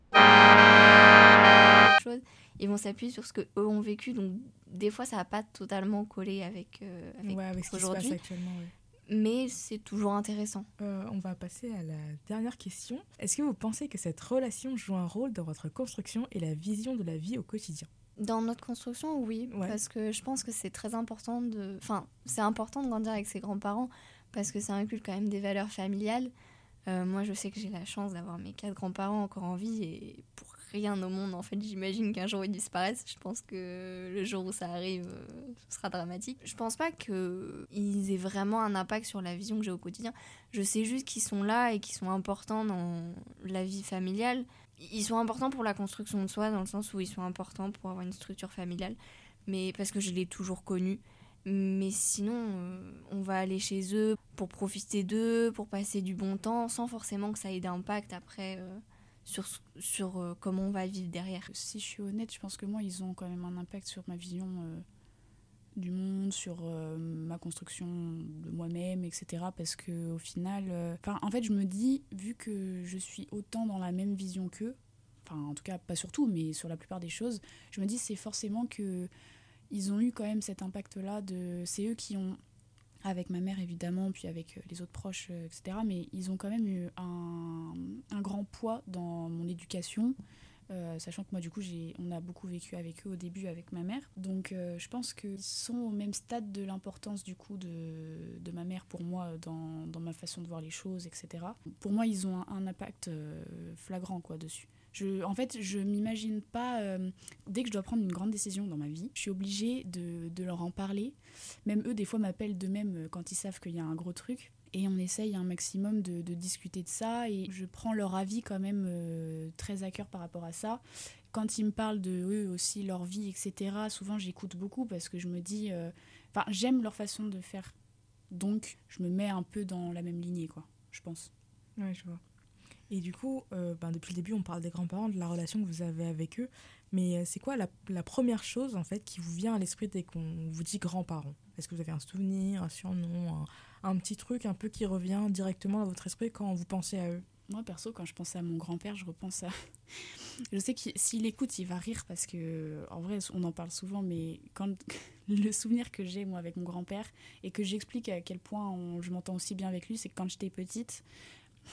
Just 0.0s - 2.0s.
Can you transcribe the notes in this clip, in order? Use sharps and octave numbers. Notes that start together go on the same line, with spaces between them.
G#2 G3 A#3 D#5 G5
D#5 G5
D#5 G5